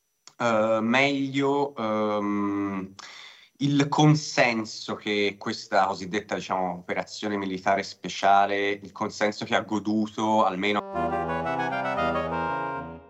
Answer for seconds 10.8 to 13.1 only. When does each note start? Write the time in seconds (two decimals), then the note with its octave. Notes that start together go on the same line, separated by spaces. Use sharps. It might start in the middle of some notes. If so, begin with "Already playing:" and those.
Already playing: G3
10.94 E2 F4
11.11 F4 G4
11.19 E3
11.28 B4 C#5
11.45 C3 E5 F#5
11.58 F#5 G#5
11.71 G3 F5 G5
11.84 E5 F#5
11.97 E2 D#5 F5
12.14 C#5 D#5
12.23 E3
12.31 A#4 C5
12.49 C#3
12.74 E2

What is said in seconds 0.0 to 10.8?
uh, meglio um, il consenso che questa cosiddetta diciamo, operazione militare speciale, il consenso che ha goduto almeno